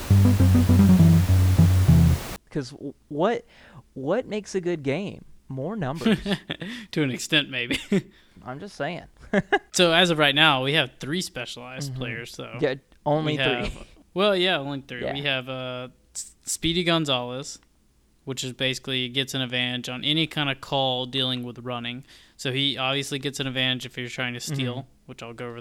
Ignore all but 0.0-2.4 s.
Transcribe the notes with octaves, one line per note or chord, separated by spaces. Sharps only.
G2
B3
F#2 C4
B3
F#2 B3
G3
F#3
F#2 E3
F#2
F#2 E3
E2 C3 E3